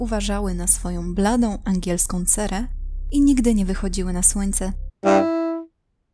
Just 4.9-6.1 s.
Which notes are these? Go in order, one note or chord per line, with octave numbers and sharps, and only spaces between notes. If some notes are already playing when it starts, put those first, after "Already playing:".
G2 G3 E4